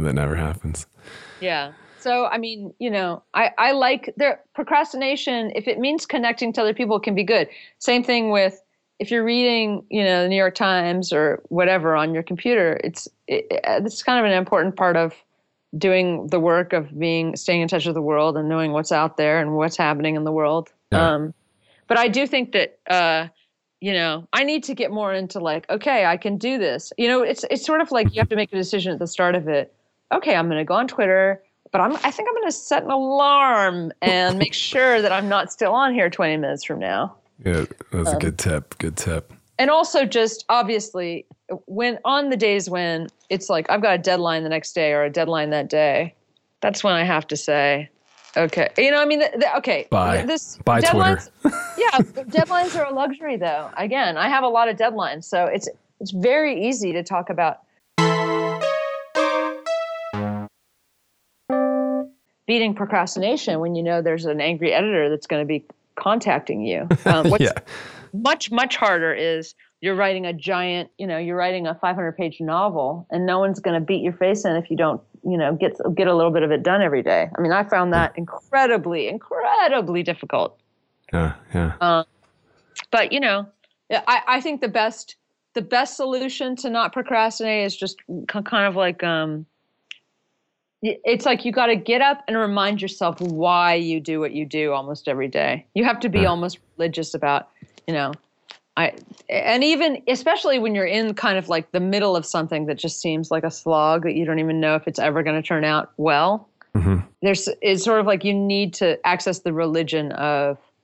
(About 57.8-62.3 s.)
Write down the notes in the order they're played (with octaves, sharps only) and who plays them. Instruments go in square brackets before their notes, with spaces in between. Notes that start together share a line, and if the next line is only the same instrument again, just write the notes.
[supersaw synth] E3 A4 E5 B5 C6 B6
C#5 D#5
D#4 C5 C#5 D6
E5
G#2
[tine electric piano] C4 D5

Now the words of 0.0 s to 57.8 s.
That never happens. Yeah. So I mean, you know, I, I like their procrastination, if it means connecting to other people, can be good. Same thing with if you're reading, you know, the New York Times or whatever on your computer, it's it, it, it's kind of an important part of doing the work of being staying in touch with the world and knowing what's out there and what's happening in the world. Yeah. Um, but I do think that uh, you know, I need to get more into like, okay, I can do this. You know, it's it's sort of like you have to make a decision at the start of it. Okay, I'm going to go on Twitter, but I'm I think I'm going to set an alarm and make sure that I'm not still on here 20 minutes from now. Yeah. That's Um, a good tip. Good tip. And also just obviously when on the days when it's like I've got a deadline the next day or a deadline that day, that's when I have to say, okay, you know, I mean, th- th- okay, Bye. this Bye, Twitter. yeah, deadlines are a luxury though. Again, I have a lot of deadlines, so it's it's very easy to talk about